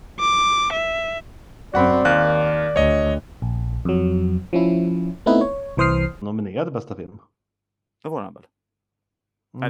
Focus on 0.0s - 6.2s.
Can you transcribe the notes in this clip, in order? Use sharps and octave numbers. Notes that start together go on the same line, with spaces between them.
D6
E5
F#2 C4 F#4 D5 F#5 B5
D#2 D#3 F5 F#6
D2 C#5 D#5
A#1
F2 F#3
F3 C#4 E4
A3 B3 C4 D#4 E4 B4
C#5
C2 E3 C5 D#6 F6 C7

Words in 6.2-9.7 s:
nominerad till bästa film. Det var den väl? Nej,